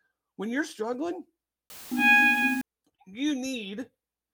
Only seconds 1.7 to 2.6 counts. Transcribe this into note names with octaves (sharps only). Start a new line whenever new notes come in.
B3
A#3 G#5
B3
C4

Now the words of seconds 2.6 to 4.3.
you need